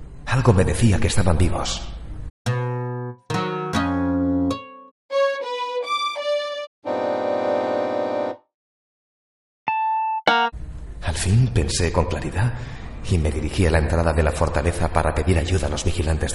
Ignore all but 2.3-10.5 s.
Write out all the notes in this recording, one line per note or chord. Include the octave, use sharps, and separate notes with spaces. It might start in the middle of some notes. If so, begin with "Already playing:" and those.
B2
D#3 F#3
F2 C#4 D#5
C#5
C#5
B4
D6
D5
G2 A#2 B3 C4 D4 D#4
A5
A#3 F#5 A#5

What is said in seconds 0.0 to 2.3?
Algo me decía que estaban vivos.